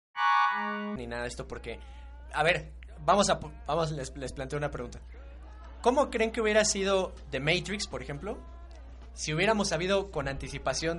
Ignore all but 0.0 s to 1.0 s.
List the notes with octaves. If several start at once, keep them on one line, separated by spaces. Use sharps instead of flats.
G#5 A#5 B5 C#6 D6 F#6
G#3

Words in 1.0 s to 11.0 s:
ni nada de esto porque, a ver, vamos a, vamos, les, les planteo una pregunta. ¿Cómo creen que hubiera sido The Matrix, por ejemplo, si hubiéramos sabido con anticipación